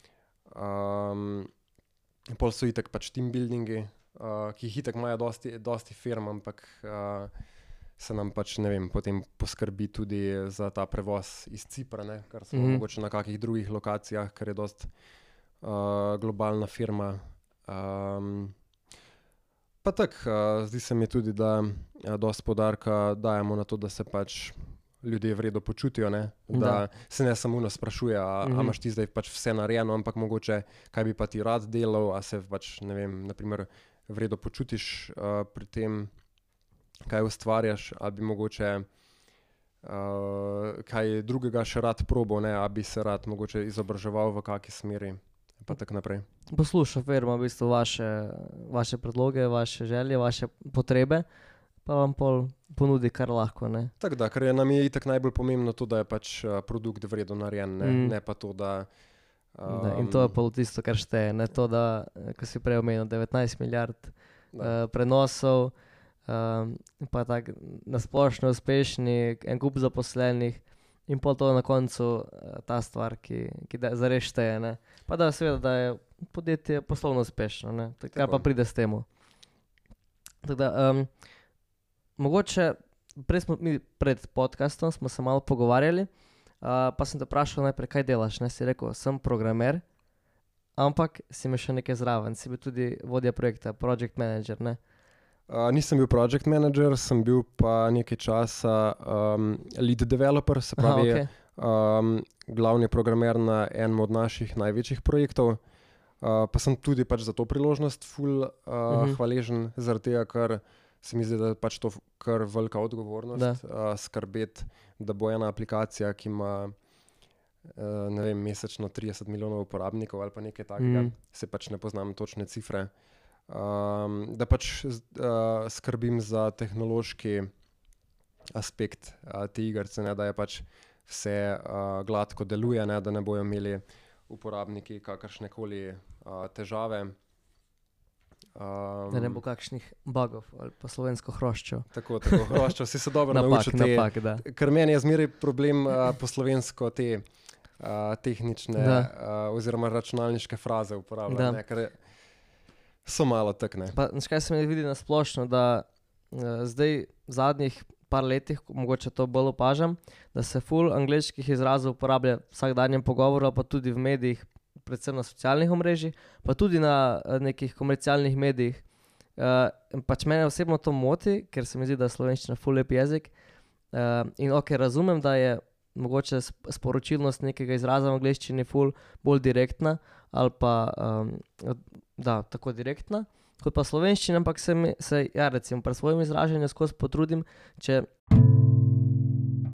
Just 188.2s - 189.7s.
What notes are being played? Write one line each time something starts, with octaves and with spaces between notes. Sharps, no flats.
A2 C3